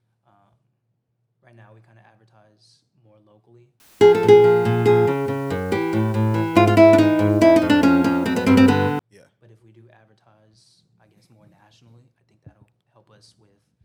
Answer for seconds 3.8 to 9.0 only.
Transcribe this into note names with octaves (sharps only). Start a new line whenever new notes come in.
F3 G#4
A4
A#2
G#4
F3
A#2
F3 G#4
C#3
C#3
F#2
E3 G4
A2
A2
E3
G#2 F4
F4
G#2 E4
D4
E3 D#4
G#2
F2 E4
D#4
F2
D4
F3 C#4
F2 C#4
F#3 C4
B3
G2 C4
C4
D3 B3